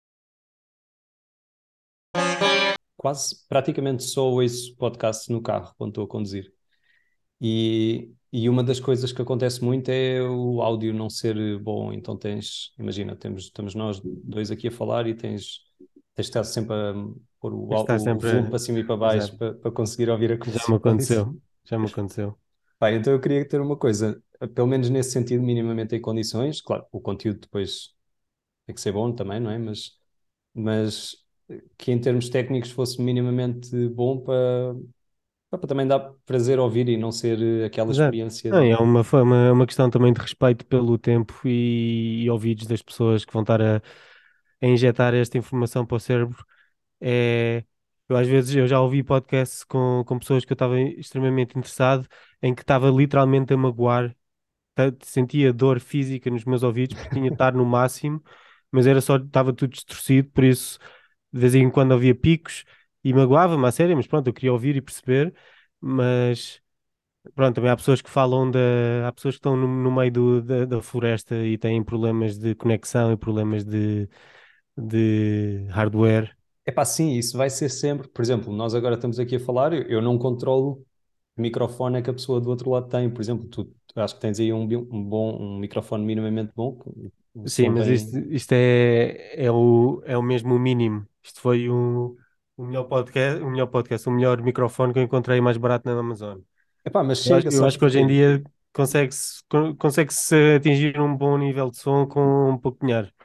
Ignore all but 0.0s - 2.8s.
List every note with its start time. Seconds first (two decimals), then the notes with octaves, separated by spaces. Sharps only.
2.15 F3 C#4
2.41 G3 C#4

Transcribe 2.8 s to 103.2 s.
quase, praticamente só ouço podcasts no carro quando estou a conduzir. E, e uma das coisas que acontece muito é o áudio não ser bom. Então tens, imagina, temos, estamos nós dois aqui a falar e tens, tens de estar sempre a pôr o, o, o volume para cima e para baixo para, para, conseguir ouvir a conversa. Já me aconteceu, já me aconteceu. Pá, então eu queria ter uma coisa, pelo menos nesse sentido, minimamente em condições. Claro, o conteúdo depois tem que ser bom também, não é? Mas, mas que em termos técnicos fosse minimamente bom para, para também dar prazer ouvir e não ser eh, aquela Exato. experiência. Não, é uma, uma, uma questão também de respeito pelo tempo e, e ouvidos das pessoas que vão estar a, a injetar esta informação para o cérebro. É, eu às vezes eu já ouvi podcasts com, com pessoas que eu estava extremamente interessado, em que estava literalmente a magoar, sentia dor física nos meus ouvidos, porque tinha de estar no máximo, mas era só, estava tudo distorcido, por isso de vez em quando havia picos e magoava-me a sério, mas pronto, eu queria ouvir e perceber, mas pronto, também há pessoas que falam da. Há pessoas que estão no, no meio do, da, da, floresta e têm problemas de conexão e problemas de, de hardware. É pá, sim, isso vai ser sempre. Por exemplo, nós agora estamos aqui a falar, eu, eu não controlo o microfone é que a pessoa do outro lado tem. Por exemplo, tu acho que tens aí um, um bom um microfone minimamente bom. Sim, mas isto, isto é, é, o, é o mesmo mínimo. Isto foi um o melhor podcast, o melhor podcast, o melhor microfone que eu encontrei mais barato na Amazon. Epá, mas eu, chega, acho, eu acho que hoje em dia consegue-se consegue -se atingir um bom nível de som com um pouco de dinheiro.